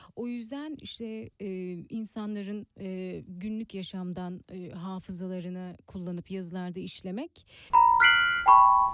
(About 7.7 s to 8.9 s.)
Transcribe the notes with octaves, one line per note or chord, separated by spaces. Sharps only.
A#5 B5
F6 F#6 B6 C7 D7 F#7
G5 A5 B5 C#6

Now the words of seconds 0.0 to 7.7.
O yüzden işte e, insanların e, günlük yaşamdan e, hafızalarını kullanıp yazılarda işlemek,